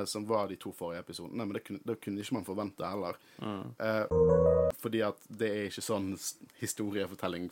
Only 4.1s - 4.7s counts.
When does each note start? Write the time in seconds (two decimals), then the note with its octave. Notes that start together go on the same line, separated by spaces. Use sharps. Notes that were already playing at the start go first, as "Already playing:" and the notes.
4.11 E2 A#4 C5
4.29 B4 C#5
4.46 C#5 D#5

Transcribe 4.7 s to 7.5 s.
fordi at det er ikke sånn historiefortelling